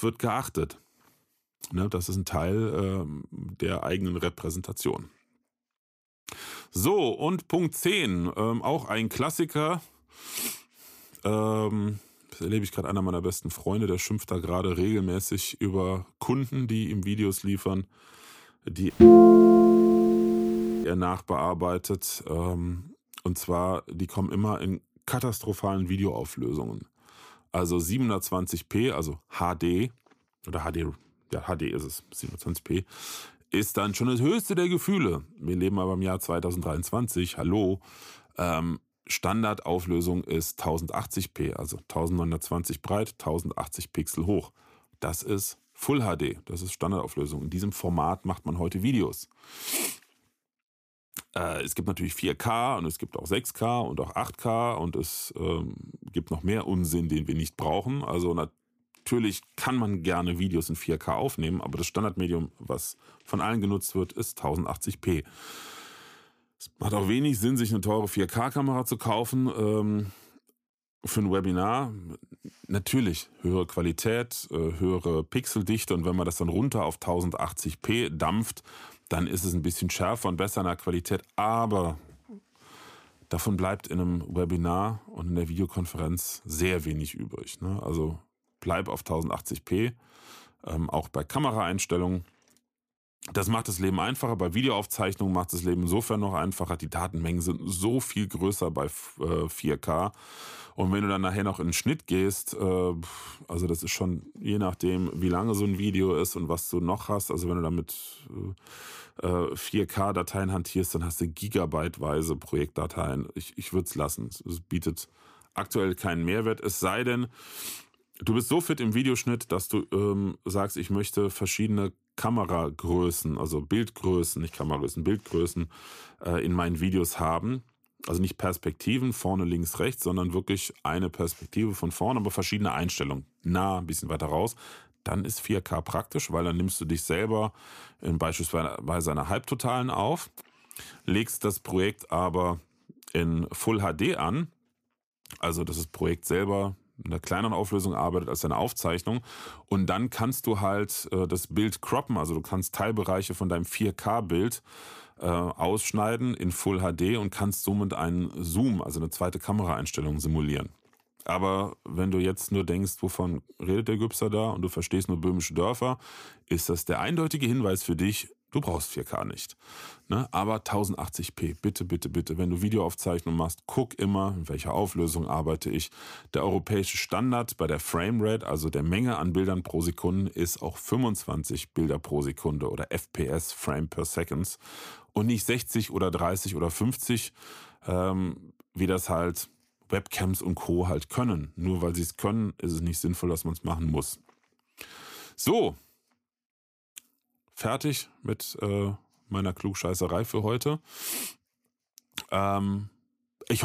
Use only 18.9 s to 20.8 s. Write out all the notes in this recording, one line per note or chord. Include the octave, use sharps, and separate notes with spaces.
A3 F4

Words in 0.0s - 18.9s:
wird geachtet. Ne, das ist ein Teil äh, der eigenen Repräsentation. So, und Punkt 10, ähm, auch ein Klassiker. Ähm, das erlebe ich gerade einer meiner besten Freunde, der schimpft da gerade regelmäßig über Kunden, die ihm Videos liefern, die